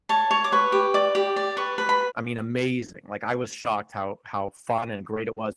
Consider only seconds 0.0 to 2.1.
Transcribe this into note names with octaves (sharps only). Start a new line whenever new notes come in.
C#5 A5
C#5
D6
B4 C#6
G4
D5 D6
G4
D5
B4 C#6
B4
B5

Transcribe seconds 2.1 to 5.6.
I mean, amazing. Like I was shocked how how fun and great it was.